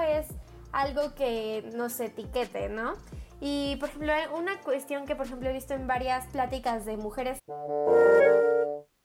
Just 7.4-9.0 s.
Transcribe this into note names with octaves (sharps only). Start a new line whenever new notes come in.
D3
D3
F2 A#4
G3
C#5
D3 A#4
D3